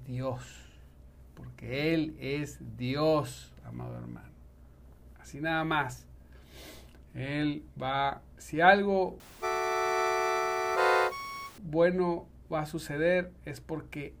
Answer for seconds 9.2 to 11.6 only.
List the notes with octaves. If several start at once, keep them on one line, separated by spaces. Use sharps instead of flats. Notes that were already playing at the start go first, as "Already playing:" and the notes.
F#4 A4 E5 D6
F#4 A4 B4 C5 D#5 F5
C#6